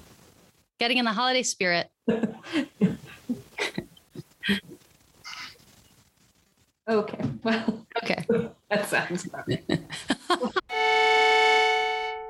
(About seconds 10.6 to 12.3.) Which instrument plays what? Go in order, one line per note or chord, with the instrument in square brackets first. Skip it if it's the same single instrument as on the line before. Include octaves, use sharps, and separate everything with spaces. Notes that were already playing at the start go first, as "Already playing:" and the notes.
[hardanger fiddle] A4 F#5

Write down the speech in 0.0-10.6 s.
Getting in the holiday spirit. okay. Well, okay. that sounds